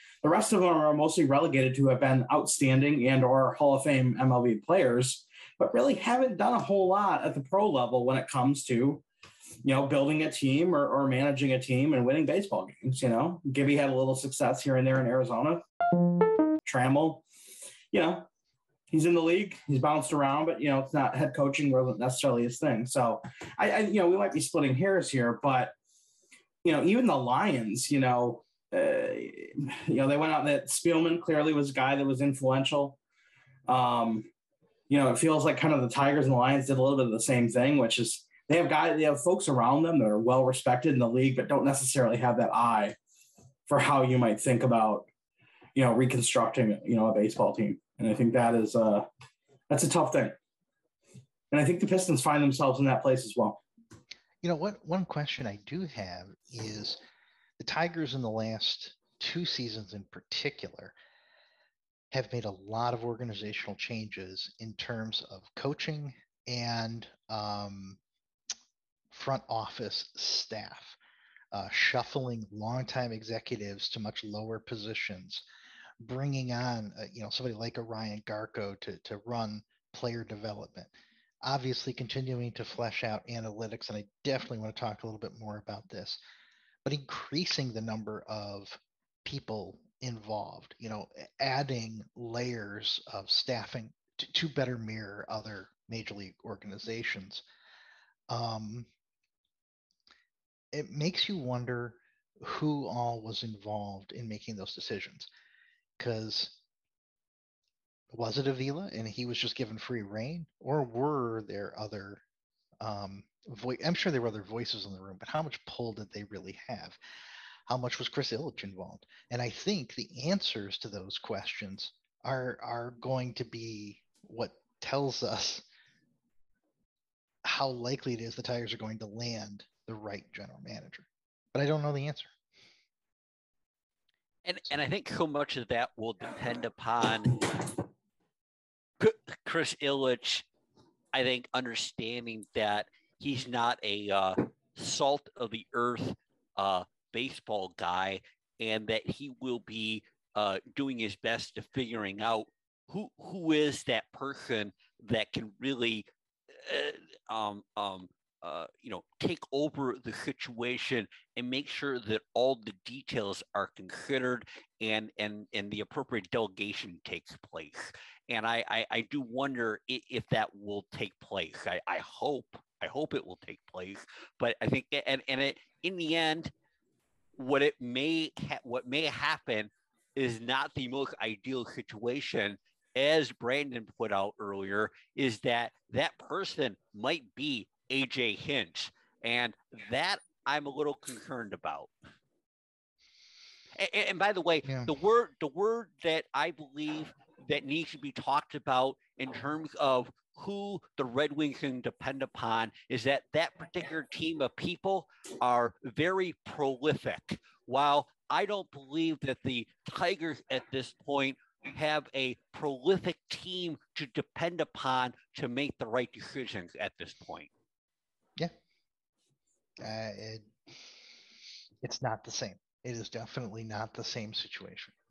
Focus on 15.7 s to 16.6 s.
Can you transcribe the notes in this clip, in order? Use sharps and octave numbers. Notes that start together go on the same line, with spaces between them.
F5
F3
A4
D#4